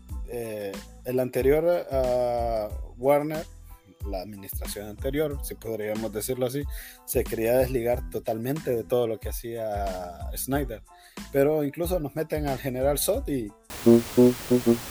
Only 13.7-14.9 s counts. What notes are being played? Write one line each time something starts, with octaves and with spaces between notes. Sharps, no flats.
A#2
B2
B2
A#2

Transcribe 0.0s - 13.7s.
eh, el anterior a Warner, la administración anterior, si podríamos decirlo así, se quería desligar totalmente de todo lo que hacía Snyder. Pero incluso nos meten al general Sot y